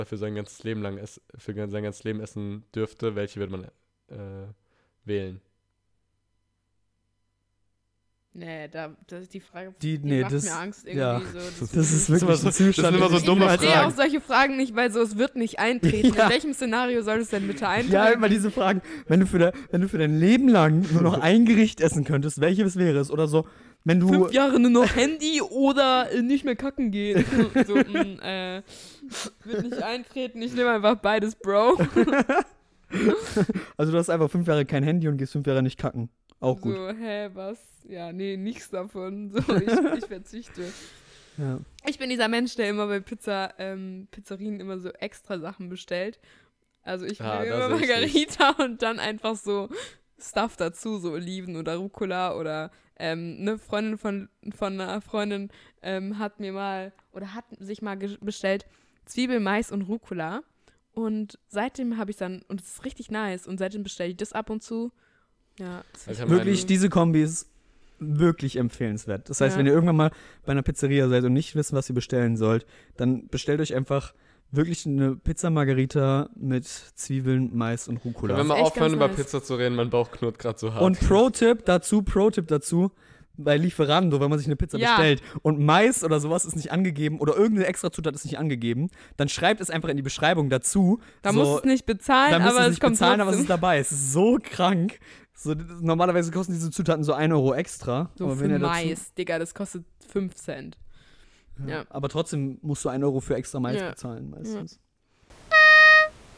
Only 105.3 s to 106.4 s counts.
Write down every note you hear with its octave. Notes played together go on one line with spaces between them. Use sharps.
D#5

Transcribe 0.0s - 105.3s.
für sein ganzes Leben lang ess, für sein ganzes Leben essen dürfte, welche würde man äh, wählen? Nee, da, das ist die Frage, Die- die nee, macht das- mir Angst irgendwie. ja. So, Das ist Das ist wirklich immer so- ein Zustand. das sind immer so dumme Ich verstehe Fragen. auch solche Fragen nicht, weil so, es wird nicht eintreten. Ja. In welchem Szenario soll es denn bitte eintreten? Ja, immer diese Fragen. Wenn du, für de, wenn du für dein Leben lang nur noch ein Gericht essen könntest, welches wäre es? Oder so, wenn du. Fünf Jahre nur noch Handy oder äh, nicht mehr kacken gehen. so, mh, äh, wird nicht eintreten, ich nehme einfach beides, Bro. Also, du hast einfach fünf Jahre kein Handy und gehst fünf Jahre nicht kacken. Auch gut. So, hä, was? Ja, nee, nichts davon. So, ich, ich verzichte. Ja. Ich bin dieser Mensch, der immer bei Pizza, ähm, Pizzerien immer so extra Sachen bestellt. Also ich Ah, da immer. Margarita und dann einfach so Stuff dazu, so Oliven oder Rucola oder ähm, eine Freundin von, von einer Freundin ähm, hat mir mal oder hat sich mal bestellt Zwiebel, Mais und Rucola. Und seitdem habe ich dann, und es ist richtig nice, und seitdem bestelle ich das ab und zu. Ja, Also Wirklich, die diese Kombi ist wirklich empfehlenswert. Das heißt, Ja. wenn ihr irgendwann mal bei einer Pizzeria seid und nicht wisst, was ihr bestellen sollt, dann bestellt euch einfach wirklich eine Pizza Margarita mit Zwiebeln, Mais und wir Rucola. mal echt aufhören, über nice. Pizza zu reden? Mein Bauch knurrt gerade so hart. Und Pro-Tipp dazu, Pro-Tipp dazu, bei Lieferando, wenn man sich eine Pizza Ja. bestellt und Mais oder sowas ist nicht angegeben oder irgendeine extra Zutat ist nicht angegeben, dann schreibt es einfach in die Beschreibung dazu. Da so, muss es nicht bezahlen, dann aber es es nicht kommt bezahlen, aber es trotzdem. ist dabei. Es ist so krank. So, normalerweise kosten diese Zutaten so 1 Euro extra. So aber für wenn ihr dazu, Mais, Digga, das kostet 5 Cent. Ja. Aber trotzdem musst du 1 Euro für extra Mais bezahlen meistens.